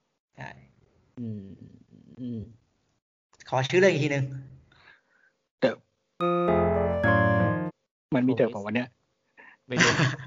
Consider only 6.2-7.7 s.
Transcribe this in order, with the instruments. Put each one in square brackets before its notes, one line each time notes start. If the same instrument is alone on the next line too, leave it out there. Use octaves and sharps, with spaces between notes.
[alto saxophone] F3 [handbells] D#6
[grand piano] F1 [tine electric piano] G#4 [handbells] E5
[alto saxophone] D5
[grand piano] F#2 C#5 [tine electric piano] A2 F5 [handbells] C6 G#6
[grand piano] D#3 F3